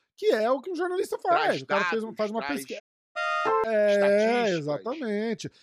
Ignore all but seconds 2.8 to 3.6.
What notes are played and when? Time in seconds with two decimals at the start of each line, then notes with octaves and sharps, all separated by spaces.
3.16 D#5 F5 D#6
3.45 A4 C5 C6